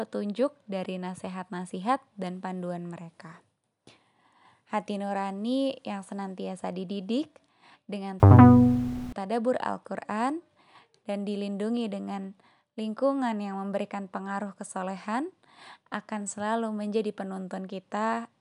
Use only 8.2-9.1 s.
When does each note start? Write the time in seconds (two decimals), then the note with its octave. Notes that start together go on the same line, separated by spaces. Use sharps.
8.23 G2
8.31 B2
8.39 B3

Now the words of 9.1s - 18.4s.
tadabur Al-Quran dan dilindungi dengan lingkungan yang memberikan pengaruh kesolehan akan selalu menjadi penuntun kita